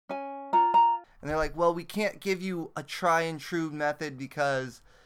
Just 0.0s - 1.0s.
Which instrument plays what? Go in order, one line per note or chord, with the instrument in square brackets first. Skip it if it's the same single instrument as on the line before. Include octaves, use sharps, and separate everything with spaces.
[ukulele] C#4 G#5
F4 A#5
A#5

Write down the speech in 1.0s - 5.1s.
and they're like well we can't give you a try and true method because